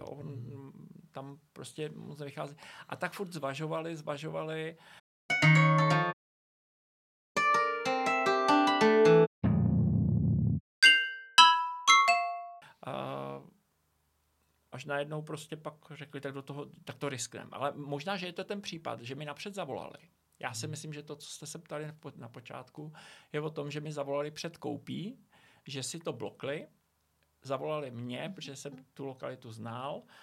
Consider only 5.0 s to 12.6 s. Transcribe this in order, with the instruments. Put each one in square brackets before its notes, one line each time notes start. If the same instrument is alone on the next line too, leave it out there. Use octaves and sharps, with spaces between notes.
[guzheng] F#5
D#3
C#5
A4
F3
D5
A#4
C4
E5
G4
D4
B5
A3
E3
[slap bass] D1 F2 A#2 G#3
[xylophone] G6 C7 F7 F#7
B5 E6 G#6 E7 G7
C#6 E6 C7
F5 E7